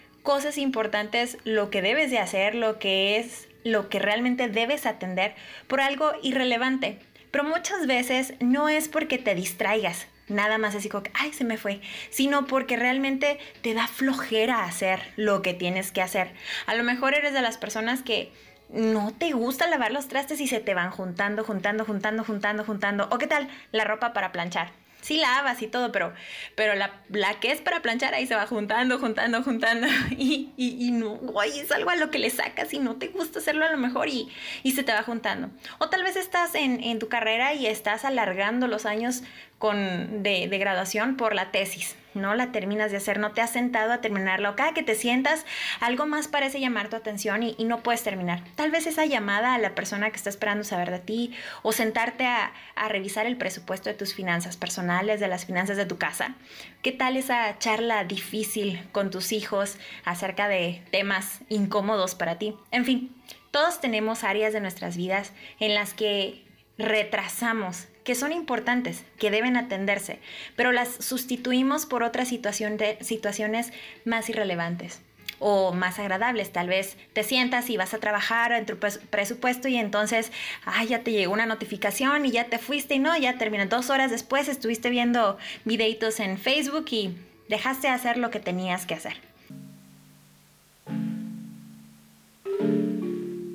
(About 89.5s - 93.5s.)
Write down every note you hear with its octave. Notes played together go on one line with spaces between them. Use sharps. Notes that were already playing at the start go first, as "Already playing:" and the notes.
Already playing: D3 G3 C4
D3 F3 A3 C#4
G4
G#4
D3 F#3 A3 D4 A4
F4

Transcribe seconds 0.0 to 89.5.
cosas importantes, lo que debes de hacer, lo que es, lo que realmente debes atender, por algo irrelevante. Pero muchas veces no es porque te distraigas, nada más así como que, ay, se me fue, sino porque realmente te da flojera hacer lo que tienes que hacer. A lo mejor eres de las personas que no te gusta lavar los trastes y se te van juntando, juntando, juntando, juntando, juntando. ¿O qué tal la ropa para planchar? sí lavas y todo, pero, pero la, la, que es para planchar ahí se va juntando, juntando, juntando y, y, no, oye, es algo a lo que le sacas y no te gusta hacerlo a lo mejor y, y se te va juntando. O tal vez estás en, en, tu carrera y estás alargando los años con, de, graduación por la tesis no la terminas de hacer, no te has sentado a terminarla o cada que te sientas algo más parece llamar tu atención y, no puedes terminar. Tal vez esa llamada a la persona que está esperando saber de ti o sentarte a, a revisar el presupuesto de tus finanzas personales, de las finanzas de tu casa. ¿Qué tal esa charla difícil con tus hijos acerca de temas incómodos para ti? En fin, todos tenemos áreas de nuestras vidas en las que retrasamos que son importantes, que deben atenderse, pero las sustituimos por otras situaciones más irrelevantes o más agradables. Tal vez te sientas y vas a trabajar en tu presupuesto y entonces, ay, ya te llegó una notificación y ya te fuiste y no, ya terminó. Dos horas después estuviste viendo videitos en Facebook y dejaste de hacer lo que tenías que hacer.